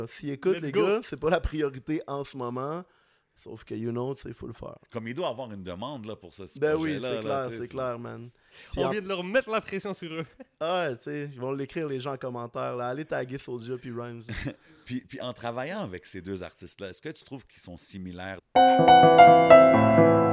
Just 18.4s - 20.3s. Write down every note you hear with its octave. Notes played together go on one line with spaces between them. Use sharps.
C4 F#5
E3
F#5
E3
F5
E3
C4 E5
A2
E3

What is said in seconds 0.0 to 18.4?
S'ils écoutent Let's les go. gars, c'est pas la priorité en ce moment. Sauf que, you know, il faut le faire. Comme il doit avoir une demande là, pour ce Ben oui, c'est là, clair, c'est clair, man. Puis On en- vient de leur mettre la pression sur eux. Ah, tu sais, ils vont l'écrire les gens en commentaire. Là. Allez taguer Soulja puis Rhymes. Puis, puis en travaillant avec ces deux artistes-là, est-ce que tu trouves qu'ils sont similaires